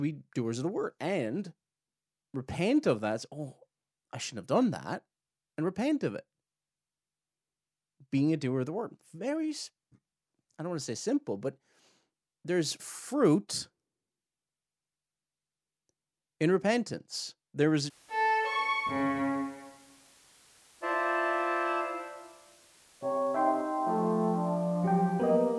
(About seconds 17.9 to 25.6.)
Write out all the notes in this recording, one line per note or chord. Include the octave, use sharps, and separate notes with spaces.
A4
C#6
C#3
E4 F4 C5 D5 E5 A5
C3 C#5
D#4 E5 G5 C6
F3 A3
D4
F#3 G4 G5
A#3 B3 D#5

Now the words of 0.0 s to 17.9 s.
be doers of the word and repent of that. Oh, I shouldn't have done that, and repent of it. Being a doer of the word, very. I don't want to say simple, but there's fruit in repentance. There is a